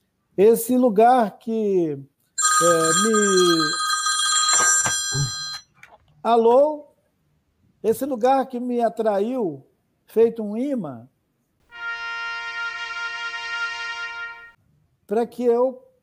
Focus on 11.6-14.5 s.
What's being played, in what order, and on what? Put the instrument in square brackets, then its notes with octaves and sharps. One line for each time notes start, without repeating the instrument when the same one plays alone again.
[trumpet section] F4 A#4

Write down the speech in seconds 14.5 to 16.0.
para que eu